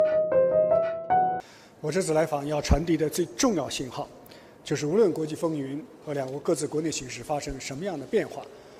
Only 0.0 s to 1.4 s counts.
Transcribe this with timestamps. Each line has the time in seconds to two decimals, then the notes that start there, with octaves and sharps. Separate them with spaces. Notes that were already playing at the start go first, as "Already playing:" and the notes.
Already playing: D#5
0.12 D#5
0.32 C5
0.51 D#5
0.71 E5
1.10 F#5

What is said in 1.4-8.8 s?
我这次来访要传递的最重要信号，就是无论国际风云和两国各自国内形势发生什么样的变化，